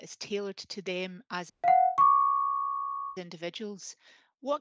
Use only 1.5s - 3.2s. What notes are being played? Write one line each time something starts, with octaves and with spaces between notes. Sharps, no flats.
F5 F#5
C#6 D6